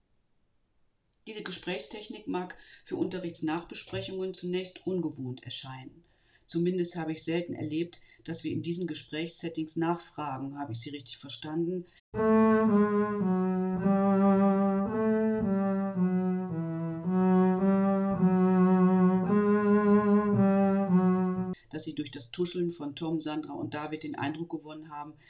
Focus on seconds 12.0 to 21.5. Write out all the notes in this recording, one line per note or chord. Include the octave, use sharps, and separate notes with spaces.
A3
G#3
F#3
G3
A3
G3
F#3
E3
F#3
G3
F#3
G#3
G3
F#3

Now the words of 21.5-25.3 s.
dass Sie durch das Tuscheln von Tom, Sandra und David den Eindruck gewonnen haben,